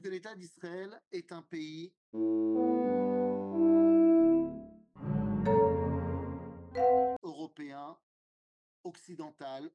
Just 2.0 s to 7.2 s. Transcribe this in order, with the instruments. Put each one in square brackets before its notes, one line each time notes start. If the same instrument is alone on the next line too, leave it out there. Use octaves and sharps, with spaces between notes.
[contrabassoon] A2
[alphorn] B3
[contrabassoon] G2
[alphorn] E4
[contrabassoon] D1
[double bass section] G#1 D3 F#3
[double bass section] F2 C#3 A#3 [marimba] A4 C#5 A#5
[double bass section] C4 [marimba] B4 F5 F#5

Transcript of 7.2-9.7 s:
européen occidental